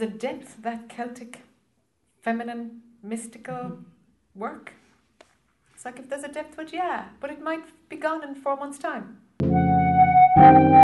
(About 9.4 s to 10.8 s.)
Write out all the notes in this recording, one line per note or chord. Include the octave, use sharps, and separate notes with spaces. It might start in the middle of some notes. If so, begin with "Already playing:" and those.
Already playing: F2 C#3 F3 A3
F#5
F#2 D#3 G3 C4 G5
G5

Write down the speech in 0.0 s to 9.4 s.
a depth, that Celtic, feminine, mystical mm-hmm. work, it's like if there's a depth it, yeah, but it might be gone in four months' time.